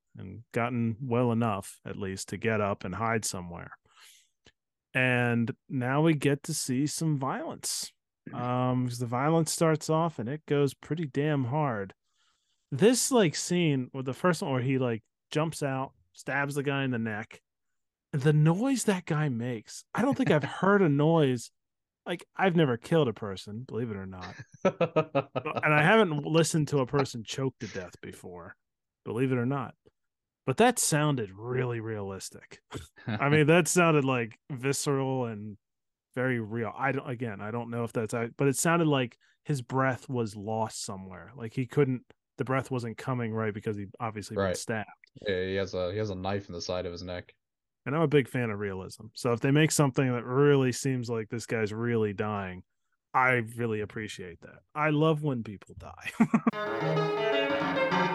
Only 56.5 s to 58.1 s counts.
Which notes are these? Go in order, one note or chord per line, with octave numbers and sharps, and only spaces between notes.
G#3
A2
D#3
G#4
A3
C#4
G2
F2
C5
F3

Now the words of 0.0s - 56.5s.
and gotten well enough, at least, to get up and hide somewhere. And now we get to see some violence. Um, 'cause the violence starts off and it goes pretty damn hard. This like scene with the first one where he like jumps out, stabs the guy in the neck, the noise that guy makes. I don't think I've heard a noise like I've never killed a person, believe it or not. And I haven't listened to a person choke to death before, believe it or not. But that sounded really realistic. I mean, that sounded like visceral and very real. I don't again, I don't know if that's but it sounded like his breath was lost somewhere. Like he couldn't the breath wasn't coming right because he obviously been stabbed. yeah, he has a he has a knife in the side of his neck. And I'm a big fan of realism. So if they make something that really seems like this guy's really dying, I really appreciate that. I love when people die.